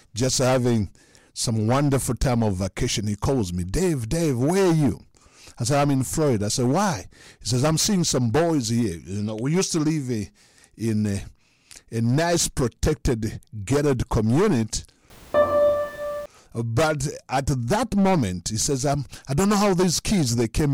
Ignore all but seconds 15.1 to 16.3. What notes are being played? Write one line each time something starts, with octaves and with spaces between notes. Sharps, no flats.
D5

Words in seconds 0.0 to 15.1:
just having some wonderful time of vacation. He calls me, Dave, Dave, where are you? I said, I'm in Florida. I said, why? He says, I'm seeing some boys here. You know, we used to live a, in a, nice, protected, gated community.